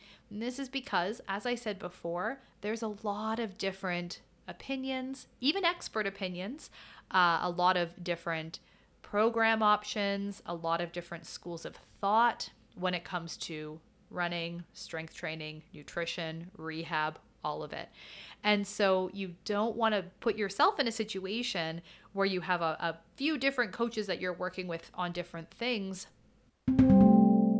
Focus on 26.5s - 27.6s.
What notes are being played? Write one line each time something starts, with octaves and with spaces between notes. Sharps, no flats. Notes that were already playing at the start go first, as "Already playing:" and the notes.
C4
C4
G3
A3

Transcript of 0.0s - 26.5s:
And this is because, as I said before, there's a lot of different opinions, even expert opinions, uh, a lot of different program options, a lot of different schools of thought when it comes to running, strength training, nutrition, rehab, all of it. And so you don't want to put yourself in a situation where you have a, a few different coaches that you're working with on different things